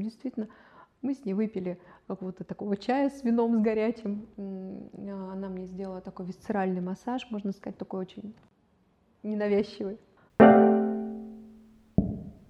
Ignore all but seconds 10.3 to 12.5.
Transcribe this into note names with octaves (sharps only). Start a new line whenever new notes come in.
A3 C4 G4 D5 F5 F#5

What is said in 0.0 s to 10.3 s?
И действительно, мы с ней выпили какого-то такого чая с вином, с горячим. Она мне сделала такой висцеральный массаж, можно сказать, такой очень ненавязчивый.